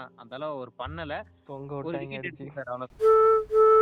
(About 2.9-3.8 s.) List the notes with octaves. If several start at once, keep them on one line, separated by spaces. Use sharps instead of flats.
A4
A4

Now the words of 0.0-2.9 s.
அந்த அளவு அவர் பண்ணல. ஒரு விக்கெட்